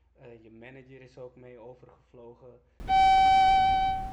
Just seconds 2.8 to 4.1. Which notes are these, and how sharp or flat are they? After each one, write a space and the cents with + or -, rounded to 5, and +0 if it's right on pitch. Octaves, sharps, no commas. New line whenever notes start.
G5 -40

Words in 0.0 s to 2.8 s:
Uh, je manager is ook mee overgevlogen.